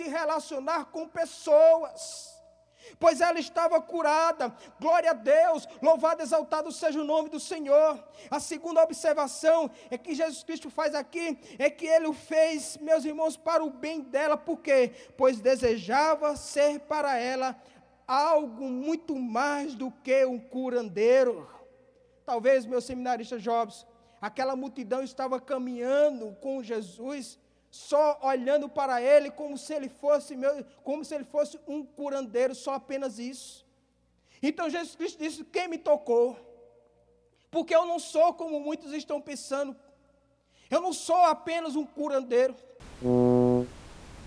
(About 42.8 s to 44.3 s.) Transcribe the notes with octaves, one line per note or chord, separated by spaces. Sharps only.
B2